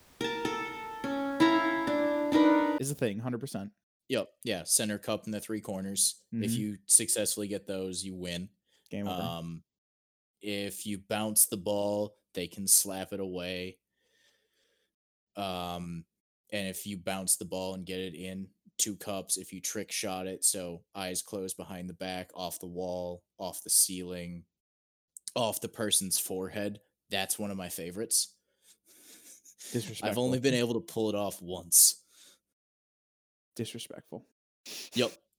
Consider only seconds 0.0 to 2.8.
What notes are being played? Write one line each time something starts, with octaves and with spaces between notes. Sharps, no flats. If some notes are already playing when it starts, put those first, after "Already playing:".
A#4 A5
A4
C#4
E4 A4 F5 A#5
D4
D4 D#4 A#4 B4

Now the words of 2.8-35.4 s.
is a thing, hundred percent. Yep. Yeah, center cup in the three corners. If Mhm. you successfully get those, you win. Game over. Um, if you bounce the ball, they can slap it away. Um, and if you bounce the ball and get it in two cups, if you trick shot it, so eyes closed behind the back, off the wall, off the ceiling, off the person's forehead, that's one of my favorites. I've only been able to pull it off once. disrespectful. Yep.